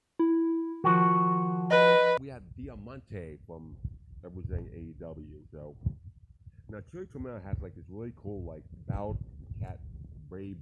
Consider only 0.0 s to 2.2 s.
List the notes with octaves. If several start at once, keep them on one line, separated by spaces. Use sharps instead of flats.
E4
D#3 F3 F#4
B4 D#5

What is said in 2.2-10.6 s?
we have Diamante from representing AEW. So now Chik Tormenta has like this really cool like bout cat Brave